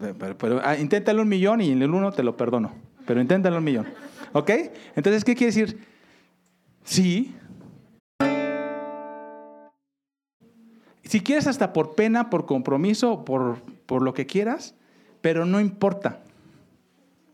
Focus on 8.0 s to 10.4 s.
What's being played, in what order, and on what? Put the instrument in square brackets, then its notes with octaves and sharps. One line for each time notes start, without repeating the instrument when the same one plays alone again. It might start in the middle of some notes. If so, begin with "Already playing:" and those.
[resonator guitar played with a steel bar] A3 D4 [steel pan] C#4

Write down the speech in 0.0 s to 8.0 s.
pero, ah, inténtalo un millón y en el uno te lo perdono. Pero inténtalo un millón. ¿Ok? Entonces, ¿qué quiere decir? Sí.